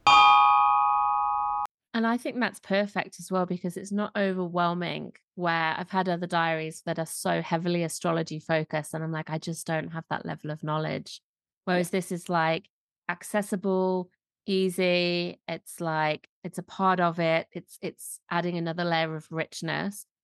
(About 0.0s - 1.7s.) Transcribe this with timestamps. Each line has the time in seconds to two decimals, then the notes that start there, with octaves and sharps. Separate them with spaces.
0.07 G#5 B5 C#6 D#6 D#7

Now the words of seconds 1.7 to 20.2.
and I think that's perfect as well because it's not overwhelming. Where I've had other diaries that are so heavily astrology focused, and I'm like, I just don't have that level of knowledge. Whereas yeah. this is like accessible, easy. It's like it's a part of it. It's it's adding another layer of richness,